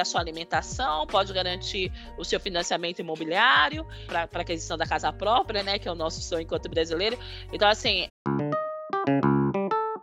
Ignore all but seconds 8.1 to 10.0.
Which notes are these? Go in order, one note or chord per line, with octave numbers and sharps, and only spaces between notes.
C#2
D3
D#5
G4
C#3
C#2
G3
A4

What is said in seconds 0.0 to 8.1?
a sua alimentação, pode garantir o seu financiamento imobiliário para aquisição da casa própria, né? Que é o nosso sonho enquanto brasileiro. Então, assim,